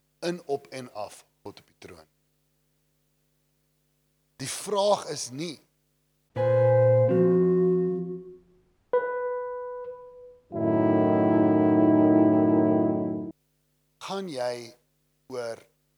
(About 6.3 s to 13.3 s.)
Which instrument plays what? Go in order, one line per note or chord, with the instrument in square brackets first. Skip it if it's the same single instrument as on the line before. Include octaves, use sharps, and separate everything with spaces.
[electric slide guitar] A#2 B4 G#5 [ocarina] C5
[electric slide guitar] F3 C4 [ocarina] F#4
[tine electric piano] B4
[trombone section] F#2 A2 D#3 D#4 E4